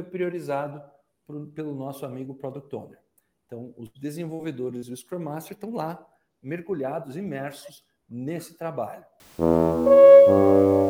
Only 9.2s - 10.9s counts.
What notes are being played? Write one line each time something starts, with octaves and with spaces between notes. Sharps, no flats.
E2
C#5
G2